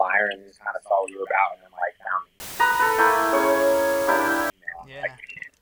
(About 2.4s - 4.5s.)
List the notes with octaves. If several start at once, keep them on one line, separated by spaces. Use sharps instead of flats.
B4 A#5 D#6
A4 B4
A3 A#3 E4 G5
C#4 G#4 C#5
A#3 D4 E4 G4
G5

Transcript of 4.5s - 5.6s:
email. Yeah. Like,